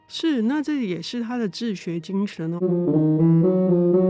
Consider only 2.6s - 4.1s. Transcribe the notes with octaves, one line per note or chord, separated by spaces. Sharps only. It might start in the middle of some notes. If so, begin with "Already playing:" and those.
F#3
F3
D3
D#3
E3
F#3
F3
F#3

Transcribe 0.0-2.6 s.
是，那这也是他的治学精神呢。